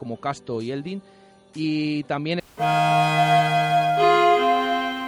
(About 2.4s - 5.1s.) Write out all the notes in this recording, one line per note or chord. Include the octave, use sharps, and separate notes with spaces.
D#3 F5 G#5
F4 G#4
C4